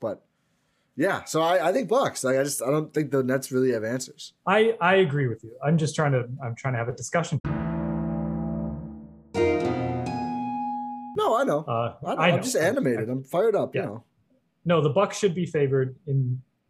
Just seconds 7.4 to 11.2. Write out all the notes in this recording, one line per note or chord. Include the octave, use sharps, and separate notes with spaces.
D2 E3
D#4 F4 F#4 A#4
F2 B2
G#5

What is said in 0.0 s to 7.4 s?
but. Yeah, so I, I think Bucks. Like I just I don't think the Nets really have answers. I I agree with you. I'm just trying to I'm trying to have a discussion.